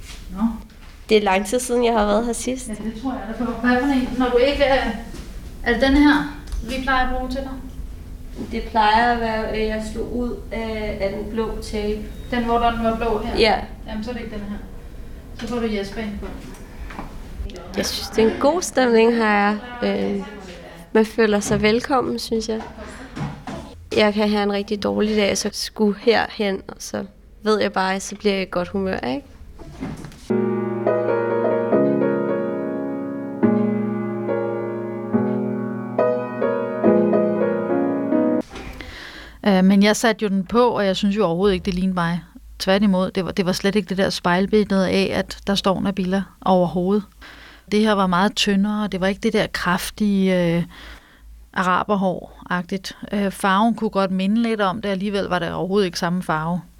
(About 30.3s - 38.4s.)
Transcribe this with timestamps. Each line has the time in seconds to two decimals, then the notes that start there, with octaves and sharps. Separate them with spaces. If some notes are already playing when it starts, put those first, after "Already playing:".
Already playing: A#2 G#3 F#4 A#4
30.87 B4 D#5
31.08 A#4 C#5
31.30 A#4 C#5
31.44 D#5
31.50 A#4 C#5
31.72 C#3 F3 G#3 B4 D#5
32.01 A#4 C#5
32.29 A#4 C#5
33.43 A#2 G#3
34.28 A#4 C#5
35.13 B2 G#3
35.98 B4 D#5
36.41 A#4 C#5
36.84 A#2 F3 G#3 B4 D#5
37.12 B4 D#5
37.35 B4
37.40 A#4 C#5
37.69 C#4 F4
38.12 B3 D#4